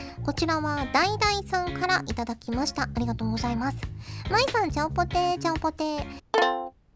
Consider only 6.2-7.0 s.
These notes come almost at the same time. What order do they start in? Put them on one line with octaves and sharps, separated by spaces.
A4 F4 C4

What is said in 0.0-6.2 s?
こちらはダイダイさんからいただきました。ありがとうございます。まいさん、ちゃんぽてー、ちゃんぽてー。